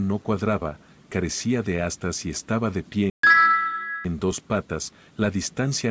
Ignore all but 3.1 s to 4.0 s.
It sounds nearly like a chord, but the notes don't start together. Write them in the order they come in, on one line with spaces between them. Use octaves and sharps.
G#6 E6 B6